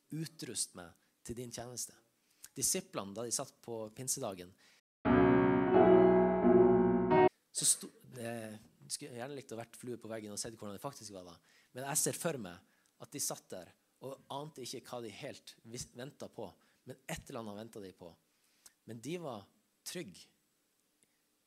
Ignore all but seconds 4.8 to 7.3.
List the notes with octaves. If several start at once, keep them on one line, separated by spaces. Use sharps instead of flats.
C#2 B2 F#3
F#4
B1 B2 F#3 E4 G#4
B1 A#2 F#3
D#3 D#4 F#4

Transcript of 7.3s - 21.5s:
så sto, jeg skulle gjerne likt å vært flue på veggen og sett hvordan det faktisk var da. Men jeg ser for meg at de satt der og ante ikke hva de helt venta på. Men et eller annet venta de på. Men de var trygge